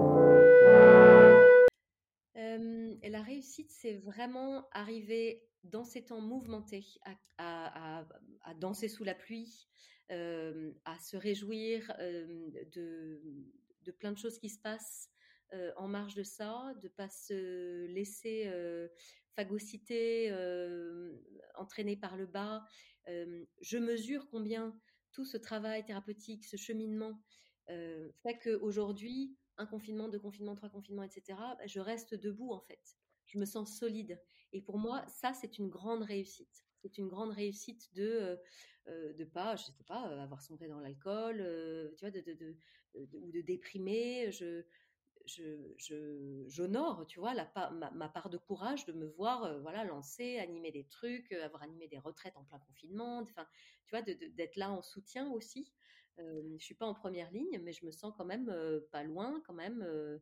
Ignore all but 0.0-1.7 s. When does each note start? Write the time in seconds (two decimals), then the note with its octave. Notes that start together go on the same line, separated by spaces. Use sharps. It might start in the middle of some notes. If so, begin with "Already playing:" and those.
Already playing: F2 D3 F3 G#3 C4
0.15 B4
0.61 B2 F#3 A3